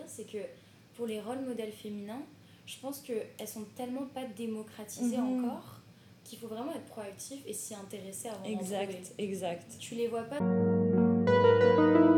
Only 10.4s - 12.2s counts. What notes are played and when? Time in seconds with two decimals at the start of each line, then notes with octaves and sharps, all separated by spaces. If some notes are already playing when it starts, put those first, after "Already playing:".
Already playing: G#2 F#3 A#3 A#4
10.59 G#2
10.93 F#3 A#3
11.27 G#2 B4
11.44 A#4
11.61 F#3 A#3 B4
11.78 D#4
11.95 E4